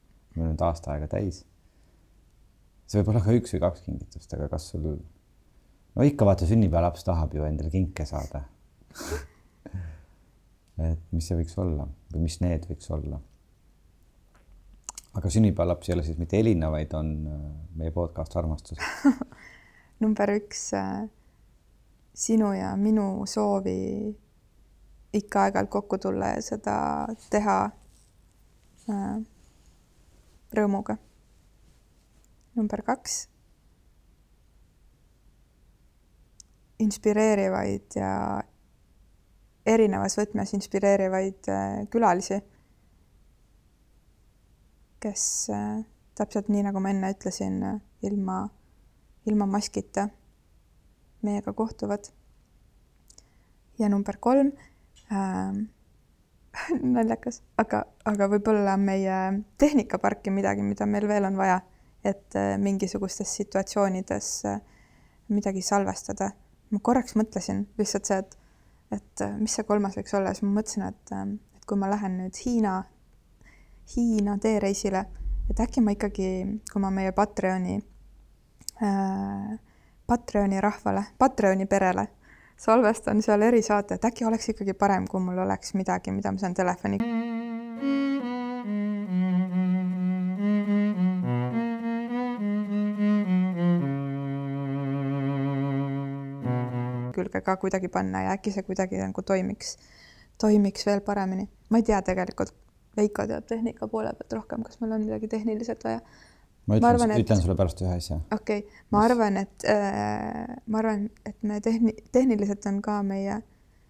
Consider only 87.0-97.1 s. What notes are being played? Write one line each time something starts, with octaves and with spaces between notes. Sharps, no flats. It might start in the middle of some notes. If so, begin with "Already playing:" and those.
Already playing: A#3
C#4
B3
G#3
F#3
F#3
F#3
G#3
G#3
F#3
B2
A#3
A#3
B3
G#3
G#3
G#3
F#3
F3
C#3
B2
B2